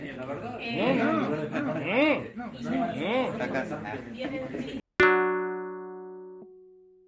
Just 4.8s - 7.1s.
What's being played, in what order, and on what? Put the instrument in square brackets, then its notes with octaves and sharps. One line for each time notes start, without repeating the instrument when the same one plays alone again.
[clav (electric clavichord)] F#3 D4 [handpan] F#4